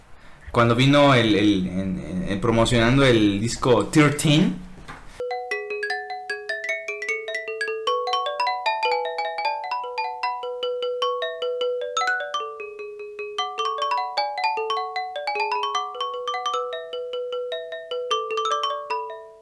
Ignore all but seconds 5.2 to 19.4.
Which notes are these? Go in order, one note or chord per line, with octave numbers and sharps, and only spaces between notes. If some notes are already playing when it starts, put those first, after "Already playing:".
Already playing: B4
F#5
G#4 B6
G#4
G#6
F#5 A6
F#5
G#4 G#6
E5 A6
B6
E5 C#7
G#4 D7
B6
A4 C#7
E5
B6
A4
G#6
A4
B4 C#6
F#5
C#6
D5
B5
F#5
E5 A5
B4 A5
G#5
E5
G#5
E5
G#5
D5 A5
F#5
B5
B4
A5
F#5
F#5 B5
B4
B4
B4
B4 C#6
E5
B4
B4
D5
F#5 E6
F#6
D5
D6
A4
G#4
G#4
G#4
G#4
F#5 D6
A4 D6
C#6
D5 C#6
B5
F#5
D5 G#5
F#5
A5
A4
C#6
F#5
F#5
D5
G#5
G#4 A5
G#4 B5
C#6
F#5 D6
B4
C#6
B4
D6
F#5
D6
B4 E6
E5
B4
B4
B4
E5
E5
B4
A4 D6
A4
D6
E6
D5 D6
C#6
D5
A4 B5
E5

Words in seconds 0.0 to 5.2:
Cuando vino el, promocionando el disco 13. Ujú.